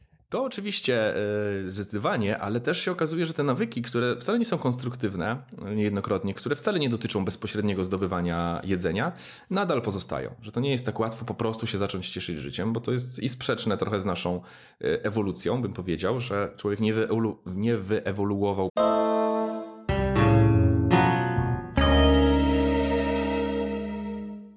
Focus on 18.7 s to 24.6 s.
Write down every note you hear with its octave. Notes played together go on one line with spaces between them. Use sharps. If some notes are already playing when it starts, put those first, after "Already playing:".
A3 E4 C5 D#5
C2 G3
A2 C#3
F2 D#3
B2 F3 F#3 B3
D#1 B2 A3
D2 G#3 C#4 D#4 A#4 D#5 E5